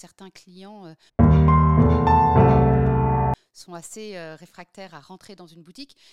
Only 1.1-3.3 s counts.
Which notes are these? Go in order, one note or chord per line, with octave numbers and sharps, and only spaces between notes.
D#2 D#3 G3
C6
E2 B2 A3
A5
C2 C3 F#3 A3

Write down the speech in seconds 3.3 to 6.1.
sont assez réfractaires à rentrer dans une boutique.